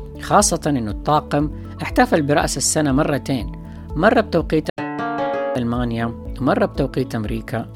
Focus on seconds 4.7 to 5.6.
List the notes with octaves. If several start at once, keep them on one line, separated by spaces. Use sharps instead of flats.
D3
A#3
C#4
G#4